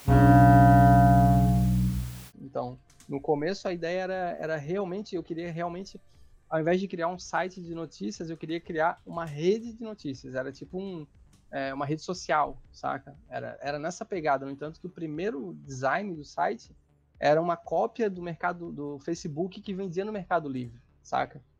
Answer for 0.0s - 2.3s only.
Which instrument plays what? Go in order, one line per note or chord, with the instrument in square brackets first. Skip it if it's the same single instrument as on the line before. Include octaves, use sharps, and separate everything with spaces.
[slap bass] B1 F#3 D4 [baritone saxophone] C#3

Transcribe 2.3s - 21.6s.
Então, no começo a ideia era, era realmente, eu queria realmente, ao invés de criar um site de notícias, eu queria criar uma rede de notícias. Era tipo um, é, uma rede social, saca? Era, era nessa pegada. No entanto, que o primeiro design do site era uma cópia do mercado do Facebook que vendia no Mercado Livre, saca?